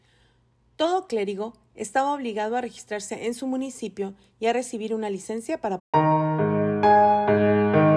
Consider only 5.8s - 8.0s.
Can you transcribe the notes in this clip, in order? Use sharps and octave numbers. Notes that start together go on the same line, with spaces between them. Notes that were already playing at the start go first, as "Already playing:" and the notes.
D#3 A#5
G#2
G#3 G#5
G#2
D#3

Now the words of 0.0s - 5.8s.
todo clérigo estaba obligado a registrarse en su municipio y a recibir una licencia para